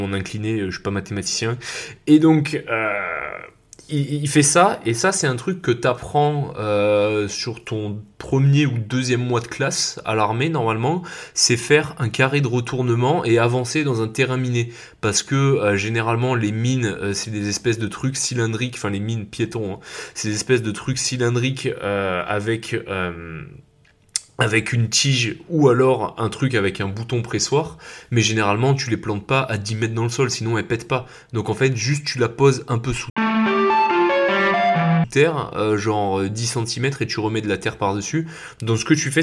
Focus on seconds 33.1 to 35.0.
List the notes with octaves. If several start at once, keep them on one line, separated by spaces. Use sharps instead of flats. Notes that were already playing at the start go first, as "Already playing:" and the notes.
A3
G4
A5
F4
C#5
G3
F5
E3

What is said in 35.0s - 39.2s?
terre, euh, genre 10 euh, cm et tu remets de la terre par-dessus. Donc ce que tu fais